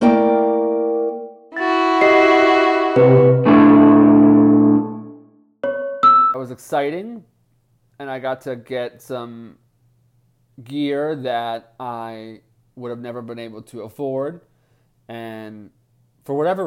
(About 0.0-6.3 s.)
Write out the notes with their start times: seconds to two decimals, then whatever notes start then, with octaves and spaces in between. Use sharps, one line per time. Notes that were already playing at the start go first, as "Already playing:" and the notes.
0.01 A3 A#3 E4 A#4 D5 G5
1.56 E4 F#4 A6
2.01 G4 D#5 C7
2.96 C3 B4
3.45 A#2 A3 D4 E4
5.64 C#5
6.03 E6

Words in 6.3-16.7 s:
was exciting. And I got to get some gear that I would have never been able to afford. And for whatever